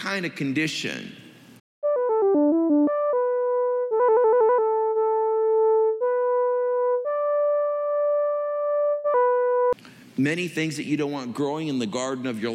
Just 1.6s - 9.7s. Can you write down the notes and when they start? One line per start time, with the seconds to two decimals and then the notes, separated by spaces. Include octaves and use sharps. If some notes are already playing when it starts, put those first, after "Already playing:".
1.83 D5
1.96 B4
2.09 A4
2.22 G4
2.34 D4
2.52 E4
2.70 D4
2.87 D5
3.13 B4
3.91 A4
4.00 B4
4.08 A4
4.17 B4
4.24 A4
4.33 B4
4.41 A4
4.49 B4
4.58 A4
4.95 A4
6.01 B4
7.05 D5
9.04 D5
9.14 B4